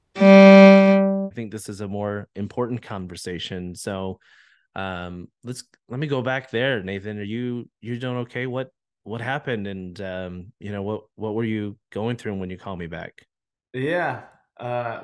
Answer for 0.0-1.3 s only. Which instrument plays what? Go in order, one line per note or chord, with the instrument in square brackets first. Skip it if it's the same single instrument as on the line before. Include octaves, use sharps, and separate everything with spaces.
[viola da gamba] G3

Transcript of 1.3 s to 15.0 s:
think this is a more important conversation. So, um, let's let me go back there, Nathan. Are you you doing okay? What what happened, and um, you know what what were you going through when you called me back? Yeah. Uh,